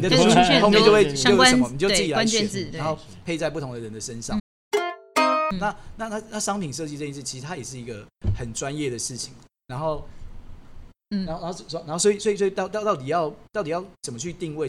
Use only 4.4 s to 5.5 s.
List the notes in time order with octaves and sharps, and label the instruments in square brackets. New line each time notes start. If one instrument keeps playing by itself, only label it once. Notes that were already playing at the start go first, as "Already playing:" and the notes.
[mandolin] G#4
F4
C4 D#4 D#5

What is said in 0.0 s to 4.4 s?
多你的后面就会相关就有什么，你就自己对来选然后配在不同的人的身上。